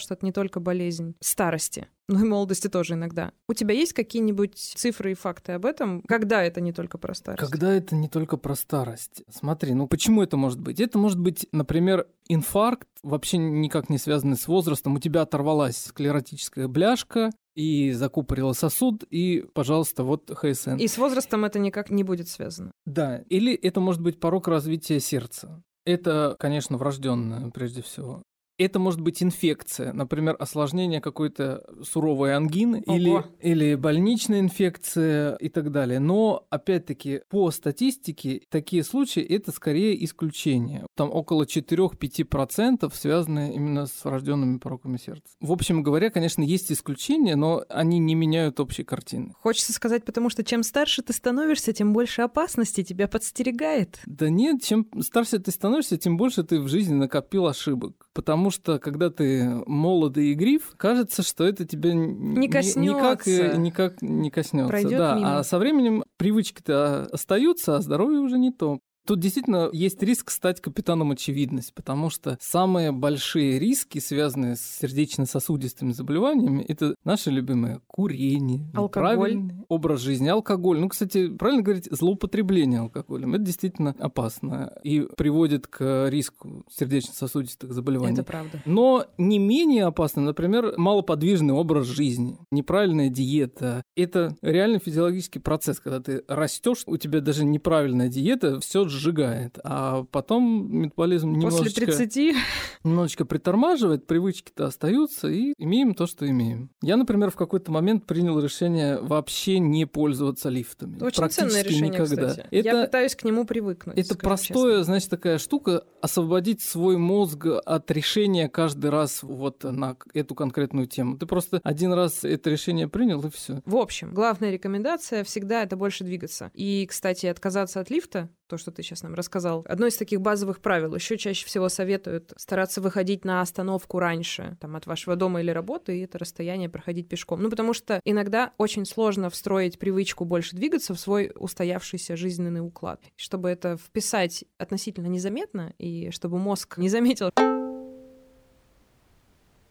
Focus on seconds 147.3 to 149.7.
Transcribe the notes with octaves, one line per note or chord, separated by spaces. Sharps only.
C4 A4